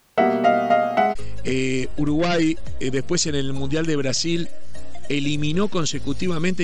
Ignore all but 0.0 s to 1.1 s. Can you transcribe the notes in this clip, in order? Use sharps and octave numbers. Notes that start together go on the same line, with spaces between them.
B2 G3 A#3 E5 F#5
D#5 F5
D#5 F5
G#3 E5 F#5